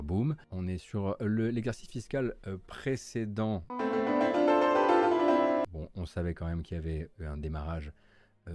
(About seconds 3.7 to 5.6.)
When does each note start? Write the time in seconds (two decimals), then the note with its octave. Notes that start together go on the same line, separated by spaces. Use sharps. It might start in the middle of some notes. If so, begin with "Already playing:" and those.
Already playing: B3
3.79 A3 C4
3.93 A3 C4
4.06 B3 D4
4.21 C4 E4
4.34 D4 F4
4.48 A4 C5
4.61 A4 C5
4.75 G4 B4
4.88 F4 A4
5.03 F4
5.11 E4
5.19 D4
5.28 C4 E4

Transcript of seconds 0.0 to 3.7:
boom. On est sur l'exercice fiscal euh, précédent.